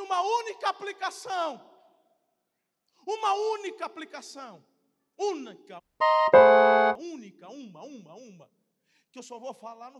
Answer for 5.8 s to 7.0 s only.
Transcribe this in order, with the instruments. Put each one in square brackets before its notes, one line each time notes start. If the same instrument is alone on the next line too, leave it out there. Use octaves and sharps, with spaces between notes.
[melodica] D#5 A#5 C6
[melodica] A3 G#4 F#5 [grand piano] C5 B5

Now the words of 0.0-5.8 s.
uma única aplicação. Uma única aplicação. Única,